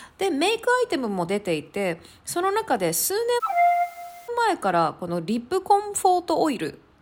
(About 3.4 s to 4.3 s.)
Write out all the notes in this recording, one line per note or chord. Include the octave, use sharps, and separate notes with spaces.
E6
G5
F5